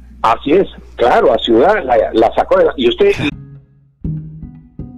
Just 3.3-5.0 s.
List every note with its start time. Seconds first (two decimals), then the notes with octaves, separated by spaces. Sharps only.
3.32 C#3
4.04 D#3
4.42 B3
4.79 B3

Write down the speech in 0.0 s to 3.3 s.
Así es, claro, a ciudad la, sacó de la, Y usted,